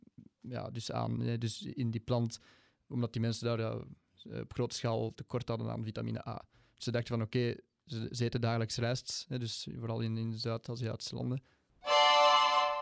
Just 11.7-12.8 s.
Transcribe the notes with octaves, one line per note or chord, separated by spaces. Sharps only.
D5 F#5 A5 C6 E6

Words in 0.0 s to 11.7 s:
ja, dus aan. dus in die plant, omdat die mensen daar ja, op grote schaal tekort hadden aan vitamine A. Dus ze dachten van oké, ze, ze eten dagelijks rijst, hè, dus vooral in, in Zuid-Aziatische landen.